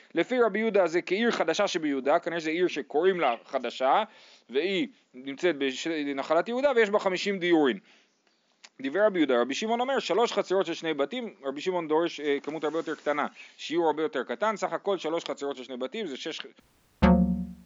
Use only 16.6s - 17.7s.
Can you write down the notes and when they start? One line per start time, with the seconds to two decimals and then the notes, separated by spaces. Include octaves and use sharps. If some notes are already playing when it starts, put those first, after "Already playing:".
17.02 D2 F3 F#3 A#3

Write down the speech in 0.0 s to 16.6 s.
לפי רבי יהודה זה כעיר חדשה שביהודה, כנראה זה עיר שקוראים לה חדשה, והיא נמצאת בנחלת יהודה ויש בה חמישים דיורים. דיבר רבי יהודה, רבי שמעון אומר שלוש חצרות של שני בתים, רבי שמעון דורש אה, כמות הרבה יותר קטנה, שיעור הרבה יותר קטן, סך הכל שלוש חצרות של שני בתים זה שש,